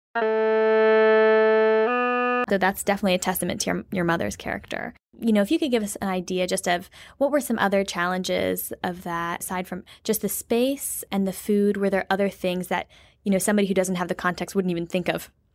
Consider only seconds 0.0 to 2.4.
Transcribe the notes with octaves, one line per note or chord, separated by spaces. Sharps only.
A#3
A3
B3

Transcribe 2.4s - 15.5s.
So that's definitely a testament to your, your mother's character. You know, if you could give us an idea just of what were some other challenges of that, aside from just the space and the food, were there other things that, you know, somebody who doesn't have the context wouldn't even think of